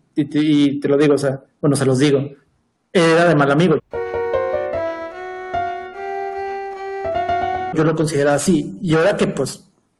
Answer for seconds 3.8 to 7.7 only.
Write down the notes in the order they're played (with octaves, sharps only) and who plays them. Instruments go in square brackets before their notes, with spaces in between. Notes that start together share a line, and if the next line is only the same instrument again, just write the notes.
[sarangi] F#4 [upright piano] A#4
[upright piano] A#4
C5
D5
[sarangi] E4 [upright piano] E5
[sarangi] F#4
[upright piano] F5
[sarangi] G4
G4
G4
[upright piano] E5
[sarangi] F#4 [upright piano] F5
[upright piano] F5
F#5
F#5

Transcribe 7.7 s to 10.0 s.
Yo lo consideraba así. Y ahora que, pues,